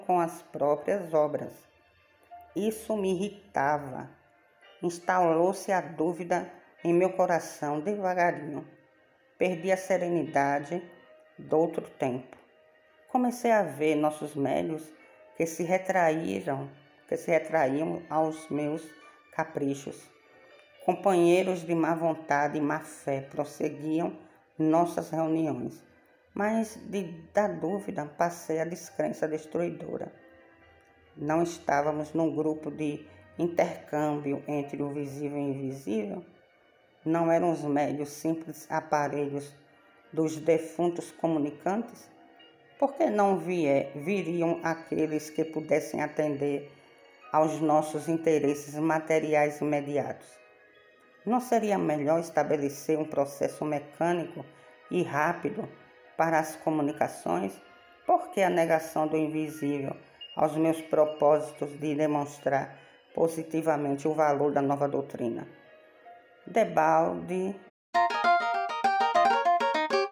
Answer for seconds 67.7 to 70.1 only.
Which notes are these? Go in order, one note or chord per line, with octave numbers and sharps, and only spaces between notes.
F4 A#5
A#4 D#5 G#5
F4 F5
A#4 D#5
G4
A#4 D#5
G4 G5
A#4 D#5
F4 D#5
G5
A#4 C#5
F4
A#4 C#5
D#4
G4 C#5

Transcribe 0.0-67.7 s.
com as próprias obras. Isso me irritava. Instalou-se a dúvida em meu coração devagarinho. Perdi a serenidade do outro tempo. Comecei a ver nossos médios que se retraíram, que se retraíam aos meus caprichos. Companheiros de má vontade e má fé prosseguiam nossas reuniões mas de, da dúvida passei a descrença destruidora. Não estávamos num grupo de intercâmbio entre o visível e o invisível? Não eram os médios simples aparelhos dos defuntos comunicantes? Por que não vier, viriam aqueles que pudessem atender aos nossos interesses materiais imediatos? Não seria melhor estabelecer um processo mecânico e rápido para as comunicações? Por que a negação do invisível aos meus propósitos de demonstrar positivamente o valor da nova doutrina? Debalde,